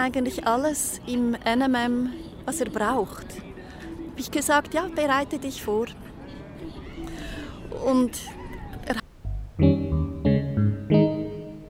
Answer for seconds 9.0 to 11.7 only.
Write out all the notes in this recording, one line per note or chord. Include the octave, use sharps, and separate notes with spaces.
G1
F2 D#3 G3 C#4
D#2
C#3 G#3 C#4
G#2
D#3 G#3 D#4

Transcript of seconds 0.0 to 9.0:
eigentlich alles im NMM, was er braucht. Habe ich gesagt, ja, bereite dich vor. Und er